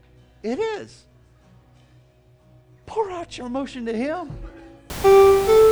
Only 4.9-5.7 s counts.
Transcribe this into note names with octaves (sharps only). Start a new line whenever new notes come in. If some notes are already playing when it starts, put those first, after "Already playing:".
G4
A4